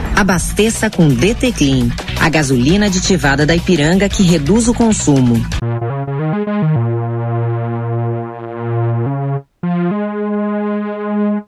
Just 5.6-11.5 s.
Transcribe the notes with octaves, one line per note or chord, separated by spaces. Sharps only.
A#2
A#2
C#3
C#3
D#3
G#3
G#3
D#3
A#2
C#3
F3
G#3